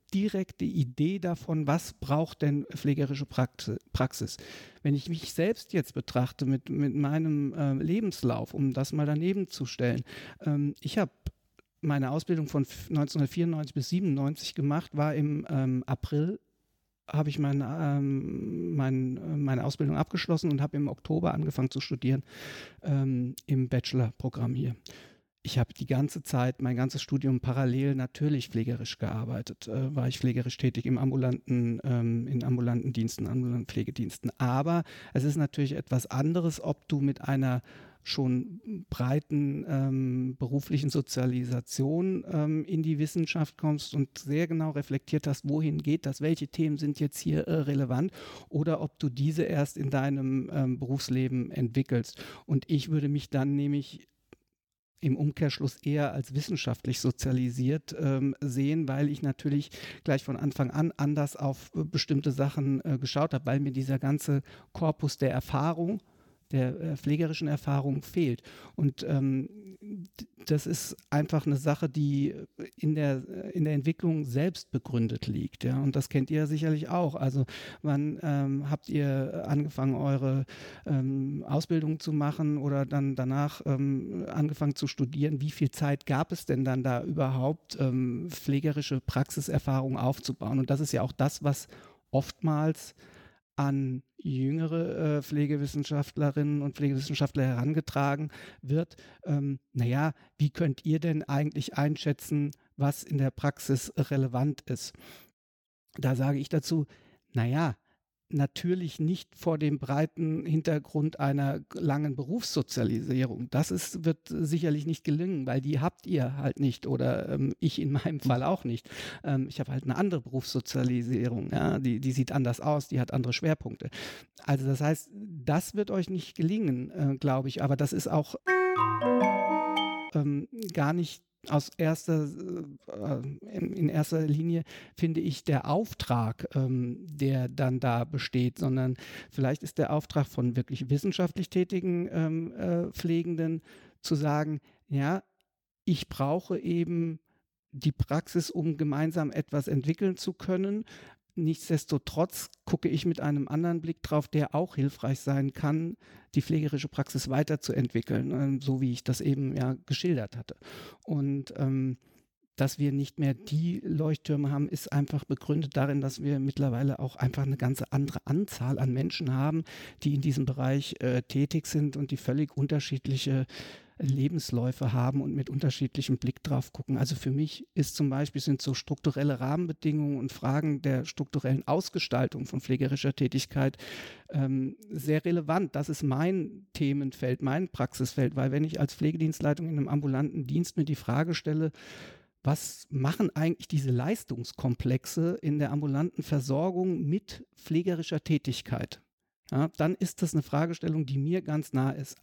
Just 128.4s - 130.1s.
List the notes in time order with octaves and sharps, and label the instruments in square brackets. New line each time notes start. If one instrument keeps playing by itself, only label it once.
[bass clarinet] F#4 [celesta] G6 A#6 C#7
[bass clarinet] A2 [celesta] B5 C6 D#6
[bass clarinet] B3 [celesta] B4 D5
[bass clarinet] G3 [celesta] D#5 A5 C#7
[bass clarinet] D#4
[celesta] G#5 C#7 G7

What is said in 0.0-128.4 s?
direkte Idee davon, was braucht denn pflegerische Praxis. Wenn ich mich selbst jetzt betrachte mit, mit meinem äh, Lebenslauf, um das mal daneben zu stellen, ähm, ich habe meine Ausbildung von 1994 bis 97 gemacht, war im ähm, April habe ich mein, ähm, mein, meine Ausbildung abgeschlossen und habe im Oktober angefangen zu studieren ähm, im Bachelorprogramm hier ich habe die ganze Zeit, mein ganzes Studium parallel natürlich pflegerisch gearbeitet. Äh, war ich pflegerisch tätig im ambulanten, ähm, in ambulanten Diensten, ambulanten Pflegediensten. Aber es ist natürlich etwas anderes, ob du mit einer schon breiten ähm, beruflichen Sozialisation ähm, in die Wissenschaft kommst und sehr genau reflektiert hast, wohin geht das, welche Themen sind jetzt hier äh, relevant oder ob du diese erst in deinem ähm, Berufsleben entwickelst. Und ich würde mich dann nämlich im Umkehrschluss eher als wissenschaftlich sozialisiert ähm, sehen, weil ich natürlich gleich von Anfang an anders auf bestimmte Sachen äh, geschaut habe, weil mir dieser ganze Korpus der Erfahrung der äh, pflegerischen Erfahrung fehlt. Und ähm, das ist einfach eine Sache, die in der, in der Entwicklung selbst begründet liegt. Ja? Und das kennt ihr sicherlich auch. Also wann ähm, habt ihr angefangen, eure ähm, Ausbildung zu machen oder dann danach ähm, angefangen zu studieren? Wie viel Zeit gab es denn dann da überhaupt, ähm, pflegerische Praxiserfahrung aufzubauen? Und das ist ja auch das, was oftmals an jüngere äh, Pflegewissenschaftlerinnen und Pflegewissenschaftler herangetragen wird. Ähm, naja, wie könnt ihr denn eigentlich einschätzen, was in der Praxis relevant ist? Da sage ich dazu, naja, natürlich nicht vor dem breiten Hintergrund einer langen Berufssozialisierung. Das ist, wird sicherlich nicht gelingen, weil die habt ihr halt nicht oder ähm, ich in meinem Fall auch nicht. Ähm, ich habe halt eine andere Berufssozialisierung, ja, die, die sieht anders aus, die hat andere Schwerpunkte. Also das heißt, das wird euch nicht gelingen, äh, glaube ich, aber das ist auch